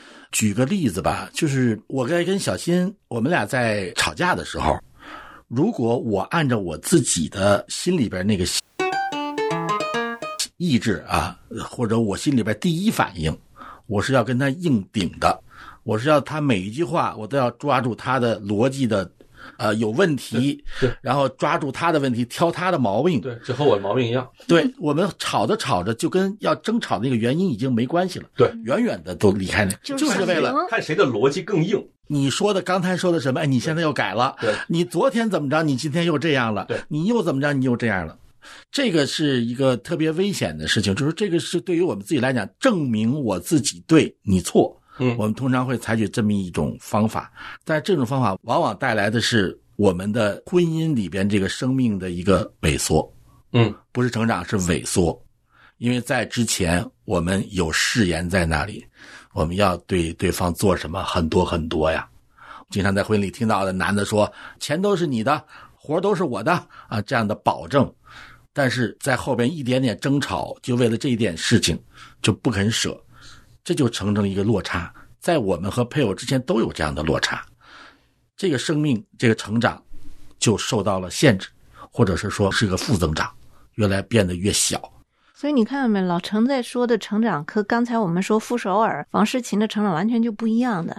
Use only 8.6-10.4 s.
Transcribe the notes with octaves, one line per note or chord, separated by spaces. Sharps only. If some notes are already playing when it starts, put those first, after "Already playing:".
F#4
G5
D4
A4
E3
G#3
D#5
A#3
D#5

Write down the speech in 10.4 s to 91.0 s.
意志啊，或者我心里边第一反应，我是要跟他硬顶的，我是要他每一句话我都要抓住他的逻辑的，呃，有问题对对，然后抓住他的问题，挑他的毛病。对，这和我的毛病一样。对我们吵着吵着，就跟要争吵的那个原因已经没关系了，对，远远的都离开那，就是为了看谁的逻辑更硬。你说的刚才说的什么？哎，你现在又改了。对你昨天怎么着？你今天又这样了。对你又怎么着？你又这样了。这个是一个特别危险的事情，就是这个是对于我们自己来讲，证明我自己对你错。嗯我们通常会采取这么一种方法，但是这种方法往往带来的是我们的婚姻里边这个生命的一个萎缩。嗯，不是成长，是萎缩。因为在之前，我们有誓言在那里，我们要对对方做什么很多很多呀。经常在婚礼里听到的男的说：“钱都是你的，活都是我的啊。”这样的保证，但是在后边一点点争吵，就为了这一点事情就不肯舍，这就形成了一个落差。在我们和配偶之间都有这样的落差，这个生命这个成长就受到了限制，或者是说是个负增长，越来变得越小。所以你看到没，老陈在说的成长，和刚才我们说傅首尔、王诗琴的成长完全就不一样的。